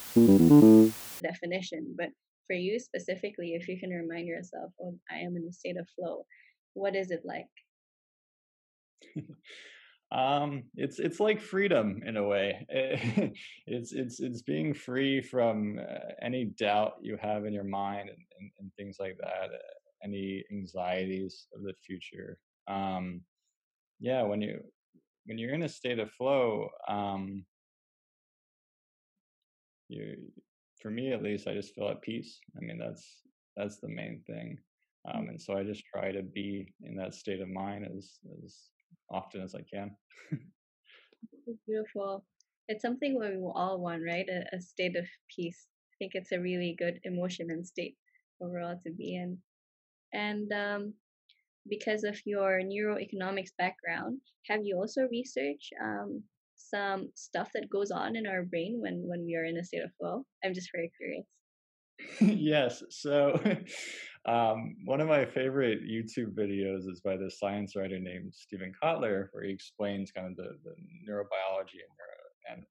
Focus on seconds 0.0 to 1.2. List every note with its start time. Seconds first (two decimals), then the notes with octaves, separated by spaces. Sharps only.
0.16 A#2
0.27 G2
0.39 E2
0.50 D3
0.61 A2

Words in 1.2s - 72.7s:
definition, but for you specifically, if you can remind yourself, oh, I am in a state of flow, what is it like? um it's it's like freedom in a way. It's it's it's being free from uh, any doubt you have in your mind and, and, and things like that uh, any anxieties of the future. Um yeah when you when you're in a state of flow um you for me at least i just feel at peace. I mean that's that's the main thing. Um mm. and so i just try to be in that state of mind as as often as I can. Beautiful. It's something we all want, right? A, a, state of peace. I think it's a really good emotion and state overall to be in. And um, because of your neuroeconomics background, have you also researched um, some stuff that goes on in our brain when when we are in a state of flow? I'm just very curious. Yes. So, um, one of my favorite YouTube videos is by this science writer named Steven Kotler, where he explains kind of the, the neurobiology and, neuro,